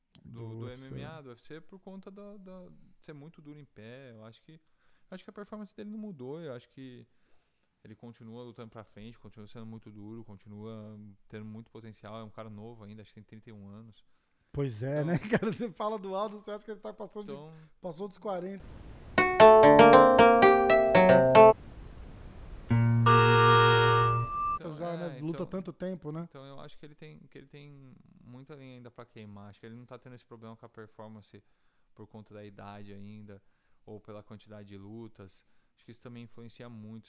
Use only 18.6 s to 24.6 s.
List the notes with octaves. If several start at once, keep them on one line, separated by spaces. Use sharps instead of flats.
F#4
A3
D3
A#3
C4
A#3
G4
E5
F#3
C3
A3
A#2
F#4 G#4 A#4 D6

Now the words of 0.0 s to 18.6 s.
do- Do. MMA, do UFC, por conta da, da- de ser muito duro em pé. Eu acho que, acho que a performance dele não mudou. Eu acho que ele continua lutando pra frente, continua sendo muito duro, continua tendo muito potencial. É um cara novo ainda, acho que tem 31 anos. Pois é, Então- né, cara? Você fala do Aldo, você acha que ele tá passando de- Então, passou dos 40